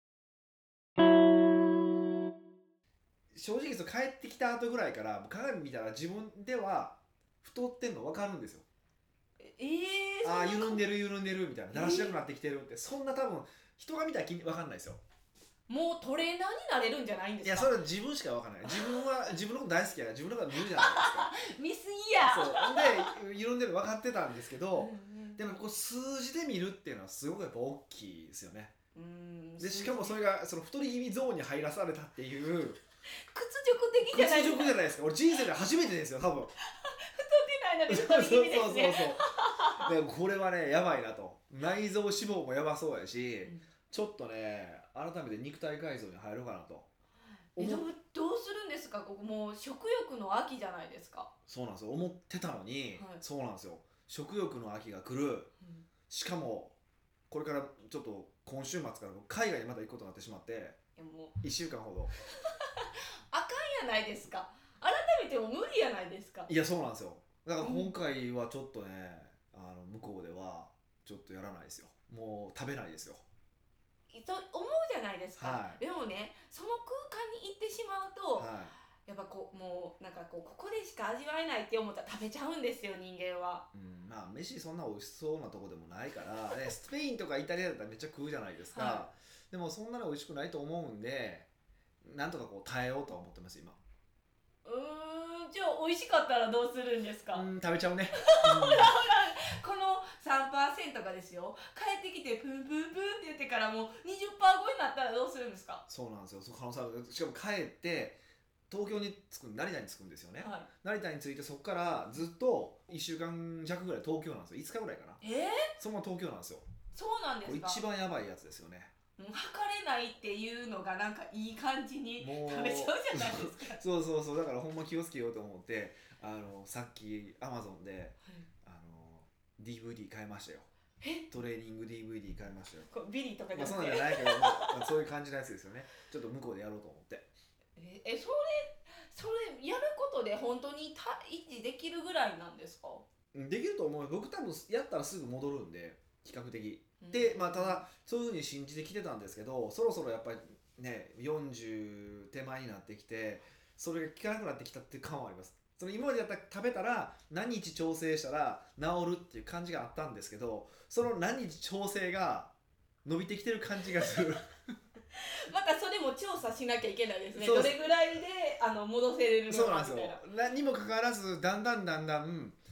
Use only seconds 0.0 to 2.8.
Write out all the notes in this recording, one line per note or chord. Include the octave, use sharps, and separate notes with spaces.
F#3 E4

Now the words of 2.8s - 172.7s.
正直そう帰ってきた後ぐらいから鏡見たら自分では太ってんの分かるんですよ。ええー、ああ緩んでる緩んでるみたいな。だらしなくなってきてるって。そんな多分人が見たら気に分かんないですよ。もうトレーナーになれるんじゃないんですか？いやそれは自分しか分かんない。自分は 自分のこと大好きやから自分のこと見るじゃない見すぎや。ですかそう。で緩んでるの分かってたんですけど、うんうん。でもこう数字で見るっていうのはすごくやっぱ大きいですよねうん。でしかもそれがその太り気味ゾーンに入らされたっていう。屈辱的じゃない屈辱じゃないですか。俺人生で初めてですよ多分。太ってないのに太り気味ですね。そうそうそうでもこれはねやばいなと。内臓脂肪もやばそうやし、うん。ちょっとね改めて肉体改造に入ろうかなと。えど思うどうするんですか？ここもう食欲の秋じゃないですか、そうなんですよ。思ってたのに、はい。そうなんですよ。食欲の秋が来る。しかもこれからちょっと今週末から海外にまた行くことになってしまっていやもう。1週間ほど。やないですか。改めても無理やないですか。いやそうなんですよ。だから今回はちょっとね、あの向こうではちょっとやらないですよ。もう食べないですよ。と思うじゃないですか、はい。でもねその空間に行ってしまうと、はやっぱこうもうなんかこうここでしか味わえないって思ったら食べちゃうんですよ人間は。い、うん、まあ飯そんな美味しそうなとこでもないから、 ね、スペインとかイタリアだったらめっちゃ食うじゃないですか、はでもそんなに美味しくないと思うんでなんとかこう耐えようとは思ってます今。うーんじゃあ美味しかったらどうするんですか、うん食べちゃうね、この3%がですよ。帰ってきてプンプンプンって言ってからもう20%超えになったらどうするんですか、そうなんですよ。その可能性しかも帰って 東京に着く成田に着くんですよね、は成田に着いてそこからずっと1週間弱ぐらい東京なんですよ。5日ぐらいかな。えー、そのまま東京なんですよ。そうなんですか？一番やばいやつですよね。測れないっていうのがなんかいい感じに食べちゃうじゃないですか。そうそうそう。だからほんま気をつけようと思ってあのさっきアマゾンであの DVD 買いましたよ。え？トレーニング DVD 買いましたよ。ビリとかじまあゃなくて？そんなんじゃないけど、まあ、そういう感じのやつですよね。ちょっと向こうでやろうと思ってええそれそれやることで本当にた維持できるぐらいなんですか？うんできると思うよ。僕多分やったらすぐ戻るんで比較的。でまあただそういうふうに信じてきてたんですけどそろそろやっぱり ね40手前になってきて それが効かなくなってきたっていう感はあります。その今までやったら食べたら何日調整したら治るっていう感じがあったんですけどその何日調整が伸びてきてる感じがする。またそれも調査しなきゃいけないですね。どれぐらいであの戻せれるのそうなんですよ。何にもかかわらずだんだんだんだん